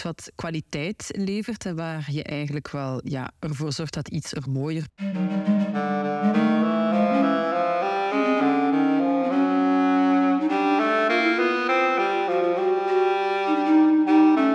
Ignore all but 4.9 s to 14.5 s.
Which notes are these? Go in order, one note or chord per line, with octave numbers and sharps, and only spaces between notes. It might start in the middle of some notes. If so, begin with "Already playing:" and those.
G3
D#3 F#3
G3
G#3
G3
D3 G3
D3
G#3
D#3 A3
E3
F3 G#3
C#4
E3
F3
G3
G#3 C#4
C4
C#4
D3
D#3
F3
C4
F#3 C#4
D#4
G3 D4
A3
A#3 F4
E4
F4
B3
C4
G3
F3 F#4
F4
G3 F#4
F#4
D#4
D4
D#4
G3 D#4
A3 C#4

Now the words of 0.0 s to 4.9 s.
wat kwaliteit levert en waar je eigenlijk wel ja, ervoor zorgt dat iets er mooier,